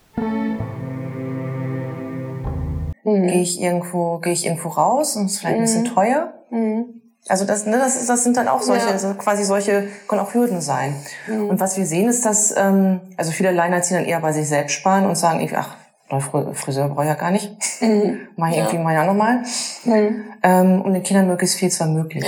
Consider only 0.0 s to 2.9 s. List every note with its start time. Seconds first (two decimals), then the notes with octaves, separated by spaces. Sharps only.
0.18 A3 A#3 C#4 A4
0.60 A2 C3 E3
2.44 F#1 D#2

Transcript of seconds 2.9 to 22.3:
Mhm. Gehe ich irgendwo, gehe ich irgendwo raus und ist vielleicht ein bisschen mhm. teuer? Mhm. Also das, ne, das, ist, das sind dann auch solche, ja. also quasi solche, können auch Hürden sein. Und was wir sehen ist, dass ähm, also viele Alleinerziehende dann eher bei sich selbst sparen und sagen, ich, ach, Friseur brauche ich ja gar nicht. Mhm. Mach ich ja. irgendwie mal ja nochmal. Mhm. Ähm, um den Kindern möglichst viel zu ermöglichen.